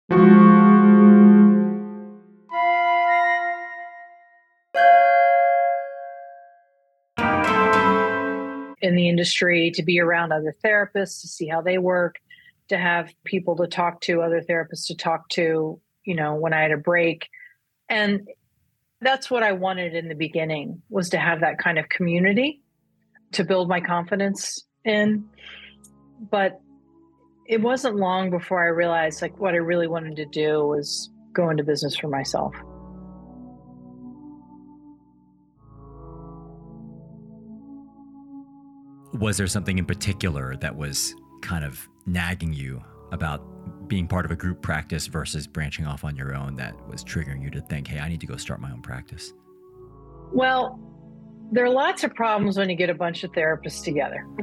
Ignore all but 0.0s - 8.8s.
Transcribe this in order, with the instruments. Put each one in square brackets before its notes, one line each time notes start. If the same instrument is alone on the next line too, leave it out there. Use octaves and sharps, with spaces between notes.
[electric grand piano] F3 F#4 C#6 [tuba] G#3
[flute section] F4 F5 [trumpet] B5
[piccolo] A#6
[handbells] C#5 F5 G6 G#6
[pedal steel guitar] A#3 D#4 G4 [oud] B4
[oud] C4 A4 [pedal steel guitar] C5 E5 C6
[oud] C#4 B4